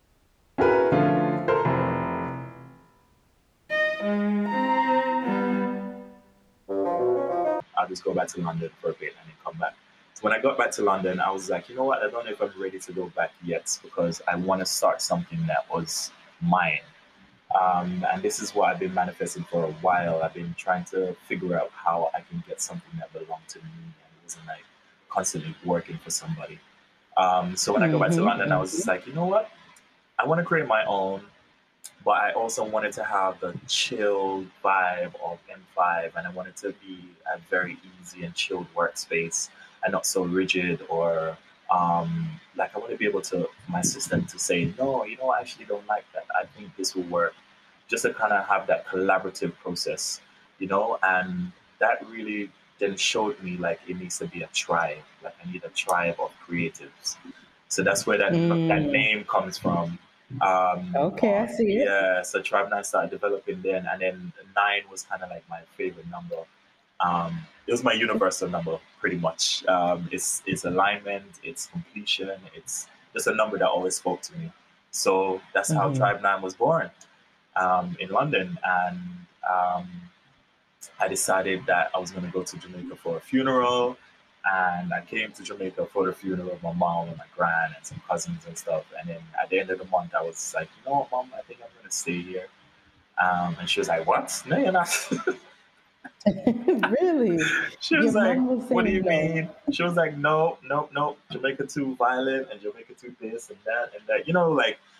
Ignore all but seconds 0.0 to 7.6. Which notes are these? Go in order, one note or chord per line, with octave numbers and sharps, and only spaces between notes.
C#4 E4 F#4 G#4 A#4 B4
D3 F3 A3 C#4 F4
A4 A#4 C5
F1 E3
D#5
G#3
C4 A#5
G3 B3
G2
F3
B2
C#4
F3
D#4